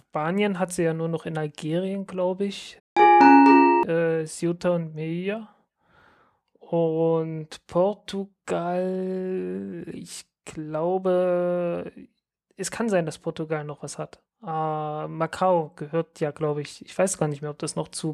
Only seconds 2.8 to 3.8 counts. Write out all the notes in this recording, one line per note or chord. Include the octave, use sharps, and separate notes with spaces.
F4 G#4 G#5
C#4 A#5
F4 G#4 A#5